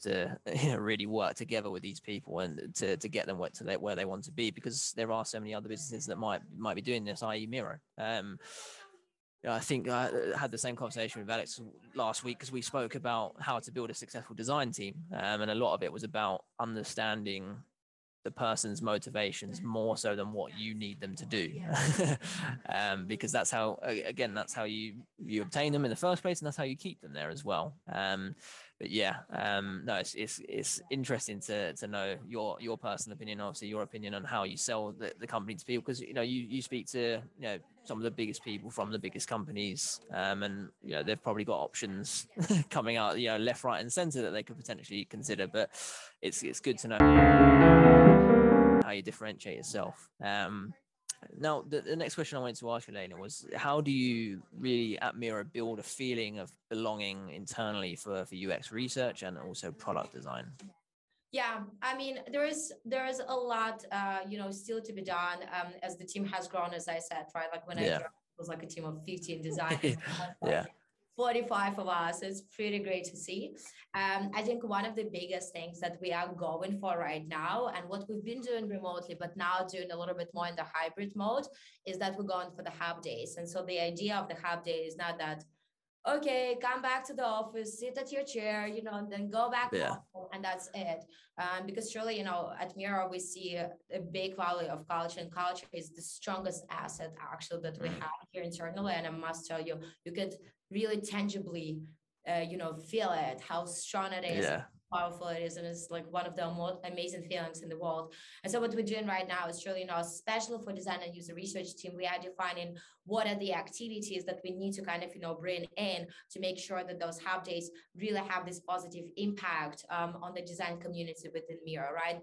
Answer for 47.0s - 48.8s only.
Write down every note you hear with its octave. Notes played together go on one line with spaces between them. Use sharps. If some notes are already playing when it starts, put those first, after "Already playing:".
Already playing: D2
C#2
C#3
E3
B3
G3
A#3
C#4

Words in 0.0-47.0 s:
to you know, really work together with these people and to, to get them where, to where they want to be because there are so many other businesses that might might be doing this, i.e. Miro. Um, I think I had the same conversation with Alex last week because we spoke about how to build a successful design team. Um, and a lot of it was about understanding the person's motivations more so than what you need them to do um, because that's how again that's how you you obtain them in the first place and that's how you keep them there as well um, but yeah, um, no, it's, it's it's interesting to to know your your personal opinion, obviously your opinion on how you sell the, the company to people, because you know you you speak to you know some of the biggest people from the biggest companies, um, and you know they've probably got options coming out, you know, left, right, and centre that they could potentially consider. But it's it's good to know